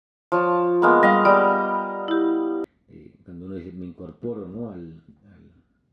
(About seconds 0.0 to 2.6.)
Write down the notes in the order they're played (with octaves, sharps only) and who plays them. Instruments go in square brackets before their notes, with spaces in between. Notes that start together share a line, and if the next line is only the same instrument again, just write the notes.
[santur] F3 C#5 A5
G#3 A#3 B3
[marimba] G3 [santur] D#5 F5
[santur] G3 B3 [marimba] D5
[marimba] E4 G4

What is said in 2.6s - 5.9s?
eh, cuando uno dice me incorporo ¿no? al,